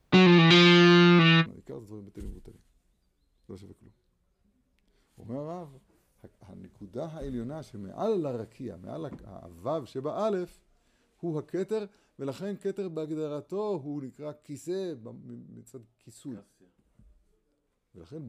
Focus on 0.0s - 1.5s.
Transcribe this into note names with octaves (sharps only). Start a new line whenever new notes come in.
F#3
F3
E3
F3
E3